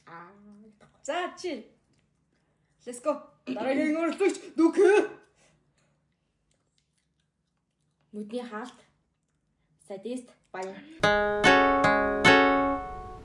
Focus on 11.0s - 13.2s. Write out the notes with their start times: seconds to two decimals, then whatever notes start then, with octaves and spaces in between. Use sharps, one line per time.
11.03 G#3
11.44 C#4 F#4 A4
11.84 G#3
12.25 C#4 F#4 A4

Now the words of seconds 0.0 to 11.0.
Аа. За чи. Let's go. Дараагийн өрөлтөгч Дүкэ. Нүдний хаалт. Садист баян.